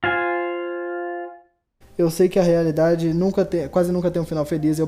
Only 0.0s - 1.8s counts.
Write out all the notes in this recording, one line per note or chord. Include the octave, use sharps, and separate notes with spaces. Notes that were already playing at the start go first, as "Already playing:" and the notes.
F4 C5 G#5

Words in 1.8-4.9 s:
eu sei que a realidade nunca tem, quase nunca tem um final feliz e eu